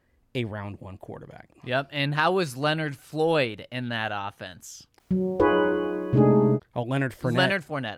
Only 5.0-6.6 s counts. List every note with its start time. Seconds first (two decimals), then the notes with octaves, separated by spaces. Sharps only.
5.11 F#3
5.40 D#4 F4 G#4 B4 C#5
6.13 C3 G#3 A3 D4 D#4 G#4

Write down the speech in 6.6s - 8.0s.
Oh, Leonard Fournette. Leonard Fournette.